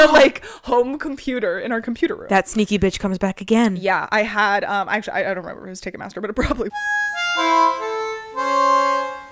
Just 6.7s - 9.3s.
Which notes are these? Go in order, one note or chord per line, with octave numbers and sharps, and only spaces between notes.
G#5
F5
E4 C5
A4
C#4 C5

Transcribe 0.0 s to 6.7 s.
the like home computer in our computer room. That sneaky bitch comes back again. Yeah, I had um actually I, I don't remember if it was Ticketmaster, but it probably